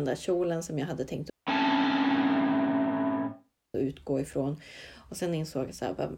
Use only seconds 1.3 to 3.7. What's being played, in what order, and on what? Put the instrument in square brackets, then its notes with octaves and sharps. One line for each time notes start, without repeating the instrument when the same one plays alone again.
[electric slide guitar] A2 C4 C#4 G#5 A5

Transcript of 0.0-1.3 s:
där kjolen som jag hade tänkt